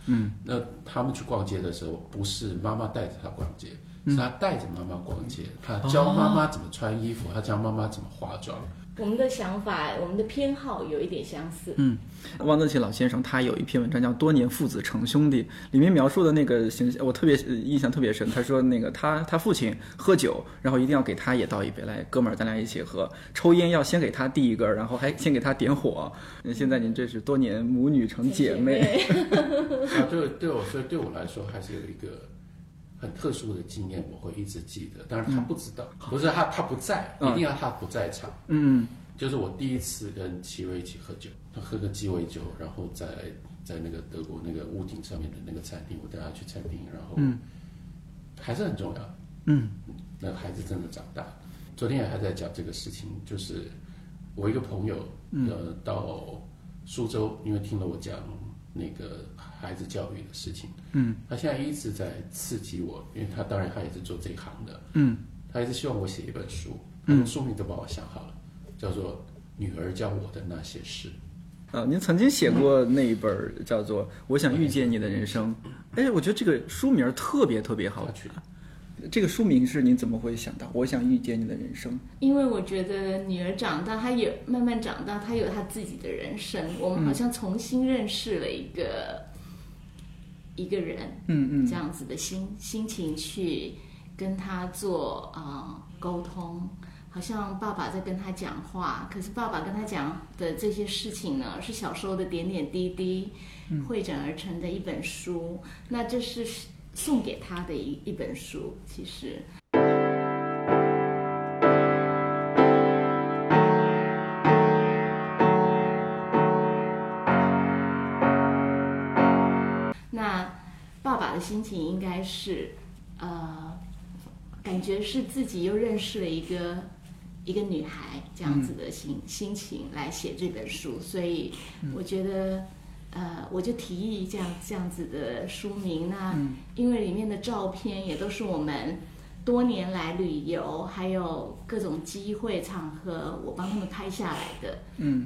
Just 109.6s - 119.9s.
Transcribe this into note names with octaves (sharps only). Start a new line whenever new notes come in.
D3 G3 C4 E4 A4
D3 G3 C4 E4 A4
D3 G3 C4 E4 A4
D3 G3 C4 E4 A4
D#3 F#3 A3
D#3 F#3 A3
D#3 F#3 A3
D#3 F#3 A3
F#2 C#3 F#3 A#3 C#4
F#2 C#3 F#3 A#3 C#4
F#2 C#3 F#3 A#3 C#4